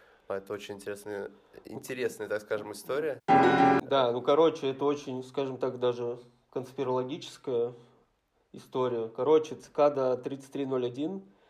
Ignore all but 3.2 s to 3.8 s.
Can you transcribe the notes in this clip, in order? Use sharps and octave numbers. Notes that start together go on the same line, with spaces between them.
F1 F2 C#3 G4
F#4
C#3 G4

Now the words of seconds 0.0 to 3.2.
Это очень интересная, интересная, так скажем, история.